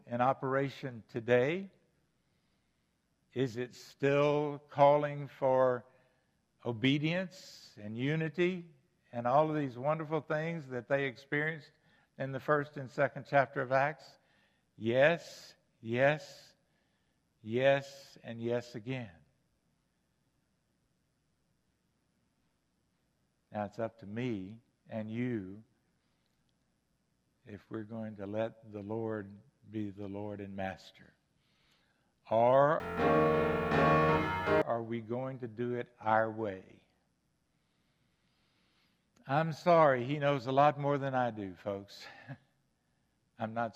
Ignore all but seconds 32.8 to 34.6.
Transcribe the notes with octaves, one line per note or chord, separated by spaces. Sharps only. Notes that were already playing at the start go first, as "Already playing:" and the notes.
Already playing: F1
D#2 D#3 A#3 C#4
F1
D#2 D#3 A#3 C#4
F#2
D#3 G#3